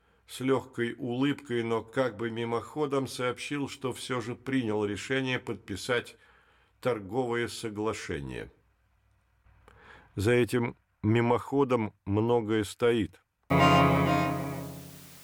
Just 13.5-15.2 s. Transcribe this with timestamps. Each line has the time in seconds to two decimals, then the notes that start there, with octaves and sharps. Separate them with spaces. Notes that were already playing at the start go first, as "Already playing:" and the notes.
Already playing: F2 C#3 E3
13.59 D#4 F4
14.06 D#4 F4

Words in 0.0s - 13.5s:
с легкой улыбкой, но как бы мимоходом сообщил, что все же принял решение подписать торговое соглашение– за этим мимоходом многое стоит.